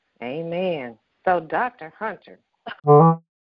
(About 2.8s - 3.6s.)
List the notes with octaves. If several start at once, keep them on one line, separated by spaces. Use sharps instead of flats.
D3
E3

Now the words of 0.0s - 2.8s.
Amen. So, Dr. Hunter,